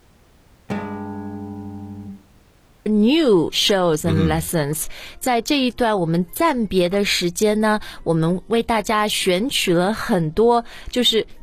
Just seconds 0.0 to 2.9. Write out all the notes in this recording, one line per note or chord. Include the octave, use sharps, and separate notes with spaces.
G2 G#3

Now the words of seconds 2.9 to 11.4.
new shows and lessons. 在这一段我们暂别的时间呢，我们为大家选取了很多就是